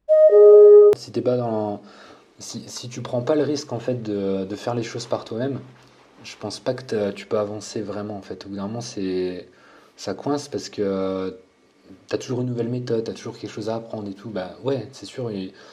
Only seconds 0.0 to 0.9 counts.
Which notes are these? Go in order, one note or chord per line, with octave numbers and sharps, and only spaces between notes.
D#5
G#4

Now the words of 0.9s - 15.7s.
Si t'es pas dans, si, si tu prends pas le risque en fait de, de faire les choses par toi-même, je pense pas que tu peux avancer vraiment en fait. Au bout d'un moment, c'est ça coince parce que tu as toujours une nouvelle méthode, tu as toujours quelque chose à apprendre et tout. Bah ouais, c'est sûr, il